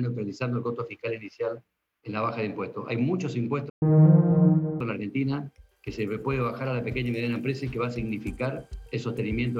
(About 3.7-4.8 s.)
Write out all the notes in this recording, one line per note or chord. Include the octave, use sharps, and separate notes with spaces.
D#3
F3
D#3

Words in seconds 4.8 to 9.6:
en la Argentina que se puede bajar a la pequeña y mediana empresa y que va a significar el sostenimiento